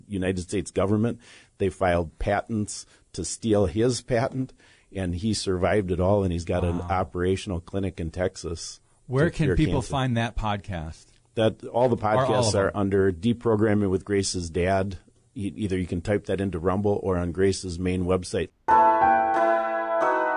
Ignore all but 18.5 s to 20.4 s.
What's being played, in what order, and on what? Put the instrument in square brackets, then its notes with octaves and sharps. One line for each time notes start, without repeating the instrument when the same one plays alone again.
[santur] A3 E4 B4 [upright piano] A5
[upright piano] G5
[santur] A3 E4 B4
D#4 F#4 B4 E5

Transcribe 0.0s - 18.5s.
United States government. They filed patents to steal his patent and he survived it all and he's got an operational clinic in Texas. Where can people cancer find that podcast? that all the podcasts them? are under deprogramming with Grace's dad. Either you can type that into Rumble or on Grace's main website